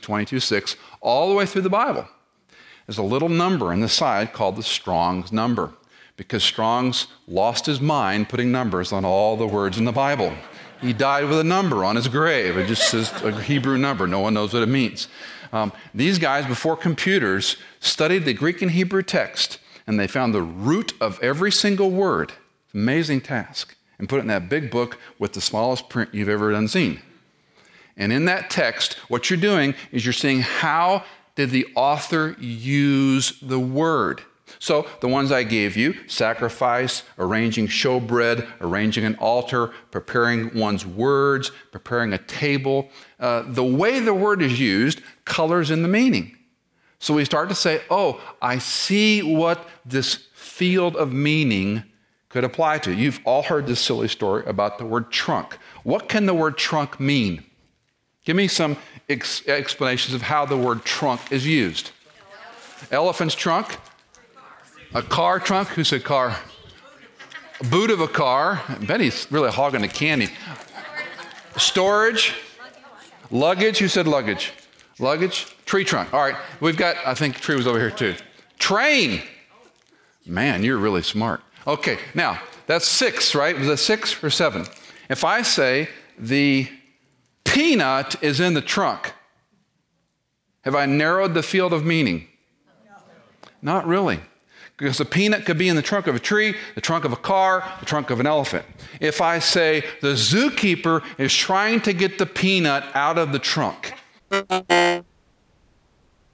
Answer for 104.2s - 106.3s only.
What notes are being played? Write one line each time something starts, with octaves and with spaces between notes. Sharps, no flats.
G3
F#3
F3